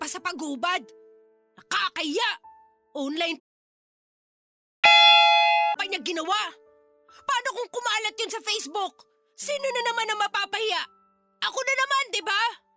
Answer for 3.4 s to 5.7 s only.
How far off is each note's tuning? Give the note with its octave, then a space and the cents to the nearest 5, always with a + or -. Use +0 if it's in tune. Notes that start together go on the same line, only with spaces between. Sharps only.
F5 -35 G#5 +20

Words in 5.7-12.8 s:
pa niya ginawa. Paano kung kumalat yun sa Facebook? Sino na naman ang mapapahiya? Ako na naman, di ba?